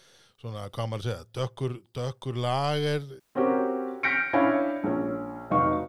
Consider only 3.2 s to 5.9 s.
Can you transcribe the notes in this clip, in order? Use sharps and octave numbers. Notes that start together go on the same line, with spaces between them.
C4 C#4 F#4 G4 A#4
F6 G6 A#6 B6 C#7 D7
C#4 D4 E4 F5 G#5
A#1 C#4
F1 F#3 D#4 F5 C#6